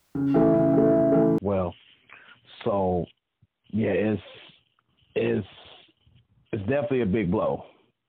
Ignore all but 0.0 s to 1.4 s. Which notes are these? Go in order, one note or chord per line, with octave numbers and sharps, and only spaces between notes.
C#3
E3 A3
C#3
E3 A3
C#3
E3 A3